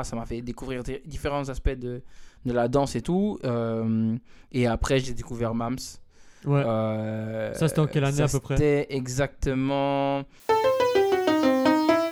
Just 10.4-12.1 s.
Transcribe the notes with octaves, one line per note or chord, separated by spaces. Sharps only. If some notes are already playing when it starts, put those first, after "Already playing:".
A4
C5
B4
G4
F#4
D#4
C4
D#4
E4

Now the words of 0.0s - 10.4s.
Ça m'a fait découvrir différents aspects de, de la danse et tout. euh, et après, j'ai découvert Mams. ouais. Euh, Ça, c'était en quelle année à peu près C'était exactement.